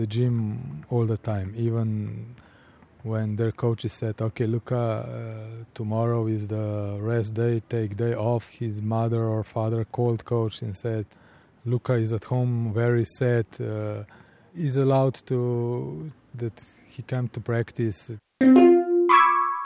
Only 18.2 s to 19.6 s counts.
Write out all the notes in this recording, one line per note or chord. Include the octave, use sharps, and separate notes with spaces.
C4
F4
B5 C#6 D6 E6 G#6